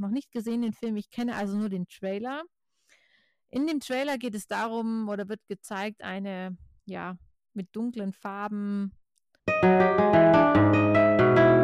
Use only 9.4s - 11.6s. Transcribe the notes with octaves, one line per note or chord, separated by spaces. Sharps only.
D#5
F#3
G4
G#3
E3
D4
G#2
D#5
E5
B2
E4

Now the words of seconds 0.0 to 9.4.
noch nicht gesehen, den Film. Ich kenne also nur den Trailer. In dem Trailer geht es darum oder wird gezeigt, eine, ja, mit dunklen Farben,